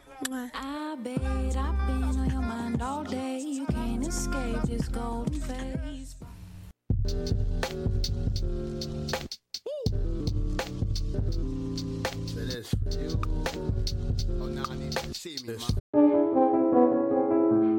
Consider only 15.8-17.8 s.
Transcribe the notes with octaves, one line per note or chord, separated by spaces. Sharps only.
D4 G#4
E4
C4 G#4
E4
B3 C#4
C#4
C4 G#4
E4
A2